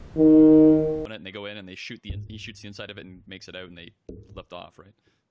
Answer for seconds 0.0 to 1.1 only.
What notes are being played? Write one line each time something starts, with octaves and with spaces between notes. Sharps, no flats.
D#3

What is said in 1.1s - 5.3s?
in it and they go in and they shoot the he shoots the inside of it and makes it out and they lift off, right?